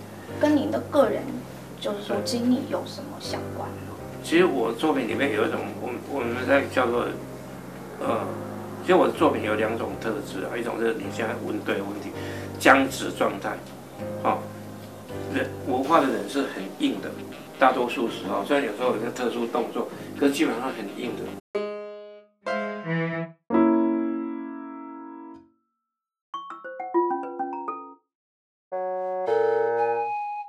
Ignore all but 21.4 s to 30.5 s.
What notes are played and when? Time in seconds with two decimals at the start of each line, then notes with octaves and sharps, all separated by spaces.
21.55 G#3
22.46 G#3 C5 E5 F5
22.86 E3
23.50 A#3 C#4 E4
26.34 C#6
26.50 E6
26.64 C5
26.80 F#5
26.94 F4
27.10 C#4
27.23 B4
27.39 C#4
27.53 A#5
27.68 A4
28.72 F#3
29.27 A#2 A4
29.77 G#5